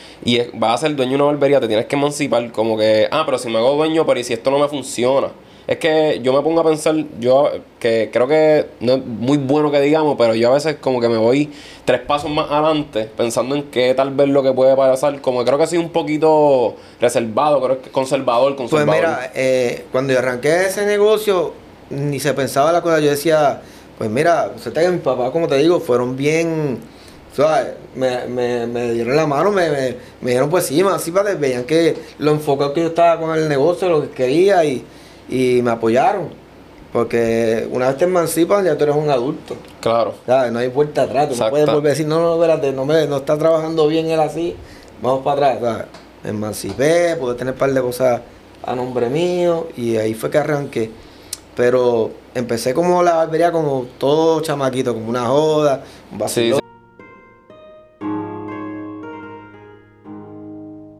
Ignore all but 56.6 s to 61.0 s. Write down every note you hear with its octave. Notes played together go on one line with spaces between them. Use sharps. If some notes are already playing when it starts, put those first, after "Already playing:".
Already playing: A#2 F#3 A#4
C5
D#5
G#2 F3 G#3 C#5
C5 C#5
A#4
C5
A#4
G#4
G#2 D#3 G#3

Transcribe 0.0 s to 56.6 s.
y es- vas a ser dueño de una barbería, te tienes que emancipar, como que, ah, pero si me hago dueño, pero ¿y si esto no me funciona? Es que yo me pongo a pensar, yo que creo que no es muy bueno que digamos, pero yo a veces como que me voy tres pasos más adelante pensando en qué tal vez lo que puede pasar, como que creo que soy un poquito reservado, creo que conservador, Pues conservador. mira, eh, cuando yo arranqué ese negocio, ni se pensaba la cosa. Yo decía, pues mira, usted que mis papás, como te digo, fueron bien. ¿sabes? Me, me, me dieron la mano, me, me, me dieron pues sí, más sí, para veían que lo enfocado que yo estaba con el negocio, lo que quería y, y me apoyaron. Porque una vez te emancipan, ya tú eres un adulto. Claro. ¿sabes? No hay vuelta atrás. Tú no puedes volver a decir, no, no, espérate, no, me, no está trabajando bien él así, vamos para atrás. ¿sabes? Me emancipé, pude tener un par de cosas a nombre mío y ahí fue que arranqué. Pero empecé como la barbería como todo chamaquito, como una joda, un vacilón.